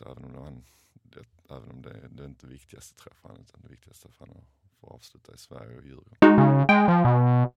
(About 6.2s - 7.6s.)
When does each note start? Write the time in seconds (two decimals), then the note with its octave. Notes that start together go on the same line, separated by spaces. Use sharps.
6.22 G#3 D#4 F#4
6.38 C#3
6.69 G#3 G5
6.88 F3
7.05 B2